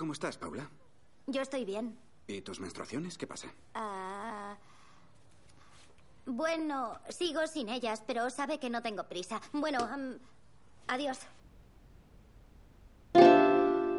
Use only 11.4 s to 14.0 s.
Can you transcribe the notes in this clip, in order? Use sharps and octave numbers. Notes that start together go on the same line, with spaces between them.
D4 F4 G4 E5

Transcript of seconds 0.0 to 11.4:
cómo estás, Paula? Yo estoy bien. ¿Y tus menstruaciones? ¿Qué pasa? Ah, bueno, sigo sin ellas, pero sabe que no tengo prisa. Bueno, am, adiós.